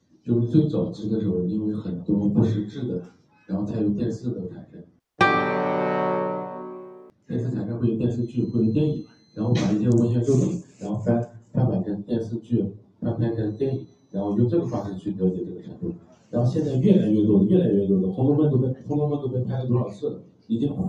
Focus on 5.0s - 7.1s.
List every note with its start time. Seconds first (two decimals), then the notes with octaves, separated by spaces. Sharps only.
5.21 B2 D3 F#3 G4